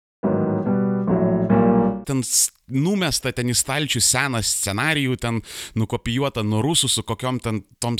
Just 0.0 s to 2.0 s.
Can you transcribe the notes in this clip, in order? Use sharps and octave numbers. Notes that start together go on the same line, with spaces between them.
A1 G#2 D#3 F#3 B3
B2 G3 B3
A#1 A2 F#3
B1 A#2 G3 A#3